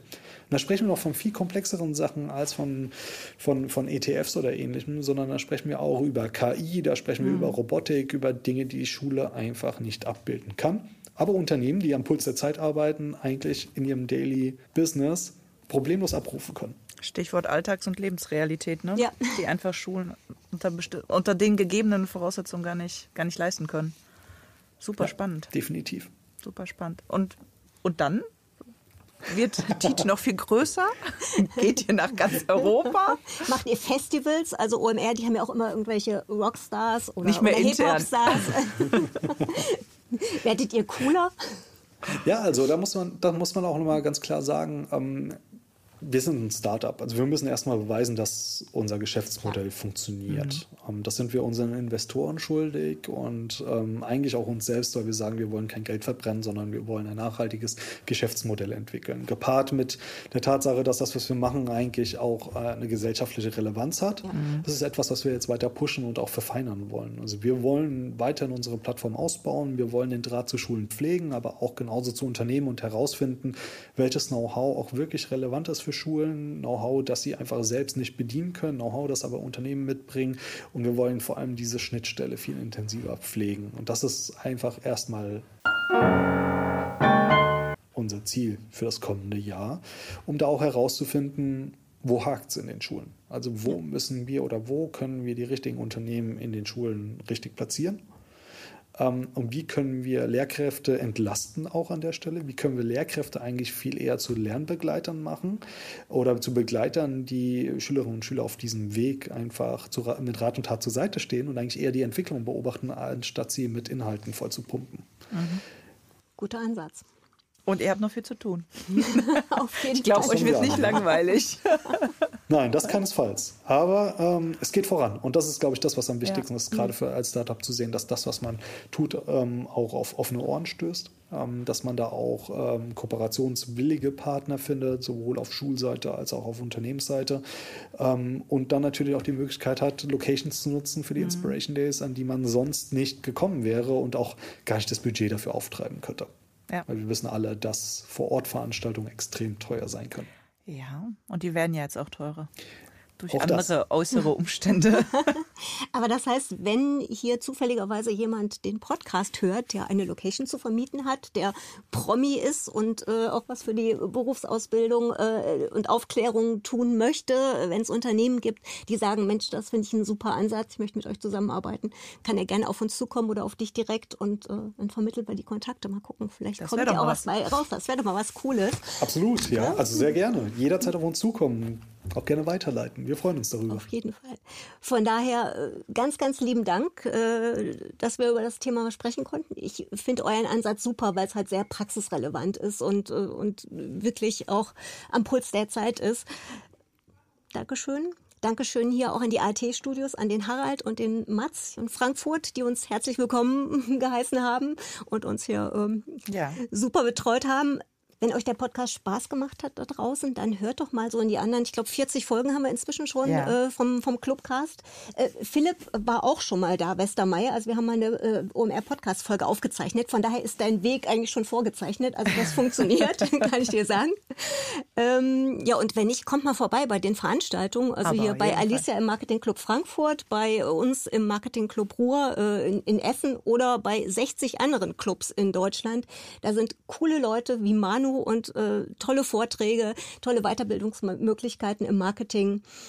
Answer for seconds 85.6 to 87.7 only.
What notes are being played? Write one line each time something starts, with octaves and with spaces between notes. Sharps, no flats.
F6
A#3 F4 F#4
F1 F#2
F#1 G#3 G5 C#6 A6
D2 D#5 C6 F#6 C7 G7